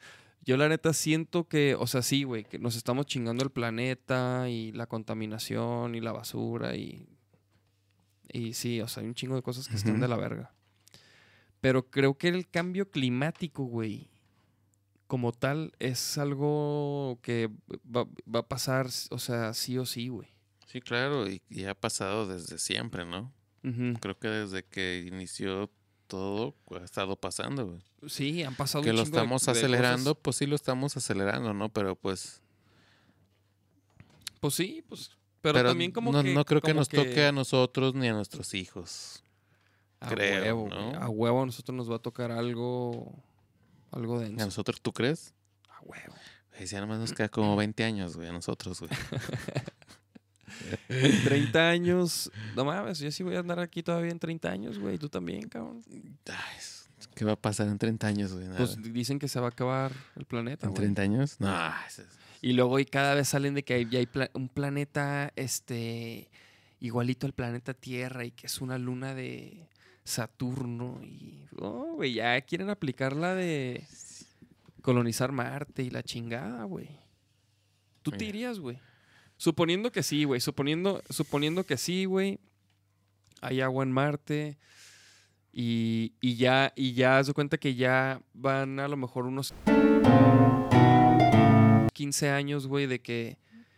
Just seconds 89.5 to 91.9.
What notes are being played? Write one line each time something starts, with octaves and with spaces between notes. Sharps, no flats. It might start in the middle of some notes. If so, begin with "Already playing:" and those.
A3 C#4 D4
A#2 C#3 B3 C4
B2 D#3 E4 F#4
F5
A2 C#3